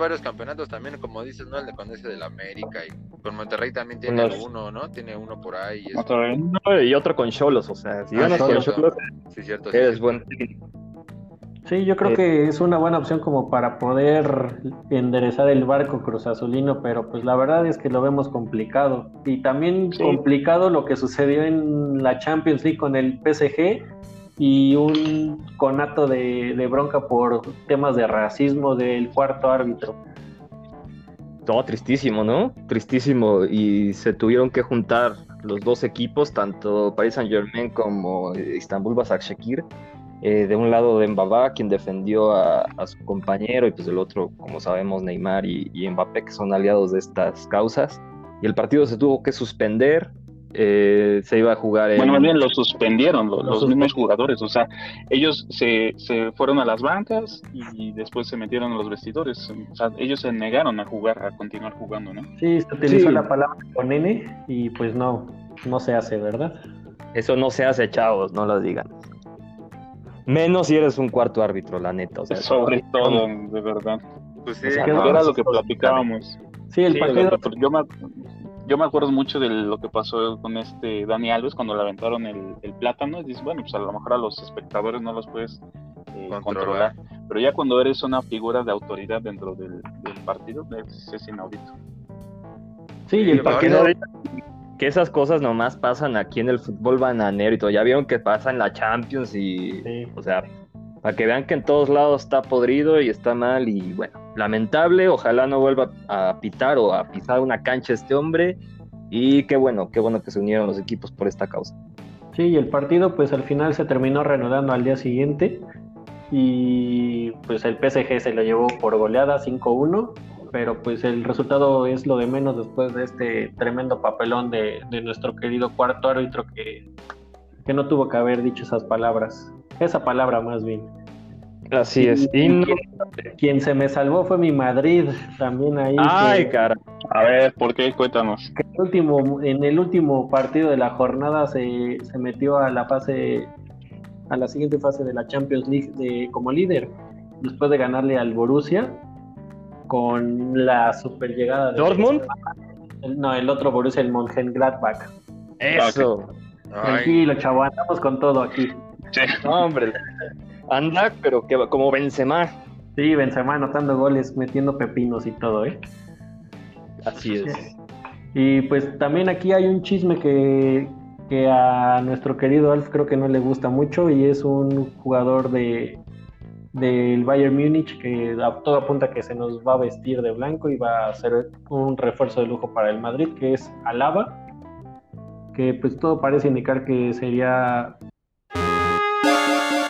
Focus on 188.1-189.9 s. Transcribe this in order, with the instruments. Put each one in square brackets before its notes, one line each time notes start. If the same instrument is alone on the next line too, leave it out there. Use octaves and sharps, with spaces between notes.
[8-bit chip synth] F2 [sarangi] G#4
[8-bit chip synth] D4 C#5 F5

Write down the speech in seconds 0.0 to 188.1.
varios campeonatos también, como dices, ¿no? El de con ese del América y con Monterrey también tiene uno, ¿no? Tiene uno por ahí. Y, otro con Cholos, o sea, si ganas con Cholos, sí, cierto, eres buen. Sí, yo creo que es una buena opción como para poder enderezar el barco Cruz Azulino, pero pues la verdad es que lo vemos complicado. Y también complicado lo que sucedió en la Champions League con el PSG y un conato de, bronca por temas de racismo del cuarto árbitro. Todo tristísimo, ¿no? Tristísimo. Y se tuvieron que juntar los dos equipos, tanto Paris Saint Germain como Istanbul Basaksehir eh, de un lado de Mbaba, quien defendió a, su compañero, y pues del otro, como sabemos, Neymar y, Mbappé, que son aliados de estas causas. Y el partido se tuvo que suspender, eh, se iba a jugar en... Bueno, más bien lo suspendieron los, mismos jugadores, o sea, ellos se, se, fueron a las bancas y después se metieron a los vestidores, o sea, ellos se negaron a jugar, a continuar jugando, ¿no? Sí, se utilizó la palabra con N y pues no, no se hace, ¿verdad? Eso no se hace, chavos, no lo digan. Menos si eres un cuarto árbitro, la neta. O sea, Sobre todo, de verdad. Pues sí, era lo que platicábamos. Sí, el partido. yo, me, yo me acuerdo mucho de lo que pasó con este Dani Alves cuando le aventaron el, el plátano. Y dices, bueno, pues a lo mejor a los espectadores no los puedes eh, controlar. Pero ya cuando eres una figura de autoridad dentro del, partido, es, es inaudito. Sí, y el partido que esas cosas nomás pasan aquí en el fútbol bananero y todo. Ya vieron que pasa en la Champions y, o sea, para que vean que en todos lados está podrido y está mal y bueno, lamentable, ojalá no vuelva a pitar o a pisar una cancha este hombre. Y qué bueno, qué bueno que se unieron los equipos por esta causa. Sí, y el partido pues al final se terminó reanudando al día siguiente. Y pues el PSG se lo llevó por goleada 5-1 pero pues el resultado es lo de menos después de este tremendo papelón de, nuestro querido cuarto árbitro que, que, no tuvo que haber dicho esas palabras, esa palabra más bien. Así es. Y, quien, se me salvó fue mi Madrid, también ahí. Ay, cara. A ver, ¿por qué? Cuéntanos. El último, en el último partido de la jornada se, se metió a la fase, a la siguiente fase de la Champions League de, como líder, después de ganarle al Borussia con la super llegada de Dortmund. no, el otro Borussia, el Mönchengladbach. Eso. Tranquilo, chavo, andamos con todo aquí. Sí. hombre, anda, pero que como Benzema. Sí, Benzema anotando goles, metiendo pepinos y todo, ¿eh? Así es. Y pues también aquí hay un chisme que, que a nuestro querido Alf creo que no le gusta mucho y es un jugador de, del Bayern Múnich que todo apunta que se nos va a vestir de blanco y va a ser un refuerzo de lujo para el Madrid, que es Alaba, que pues todo parece indicar que sería